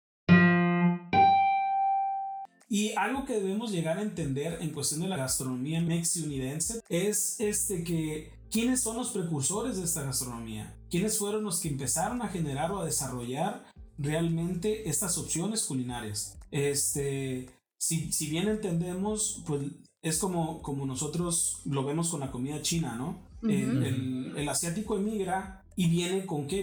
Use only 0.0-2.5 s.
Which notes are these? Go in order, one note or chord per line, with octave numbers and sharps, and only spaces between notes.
F3
G5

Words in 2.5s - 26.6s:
Y algo que debemos llegar a entender en cuestión de la gastronomía mexiunidense es este que quiénes son los precursores de esta gastronomía, quiénes fueron los que empezaron a generar o a desarrollar realmente estas opciones culinarias. Este, si, si bien entendemos, pues es como, como nosotros lo vemos con la comida china, ¿no? el, asiático emigra y viene con qué?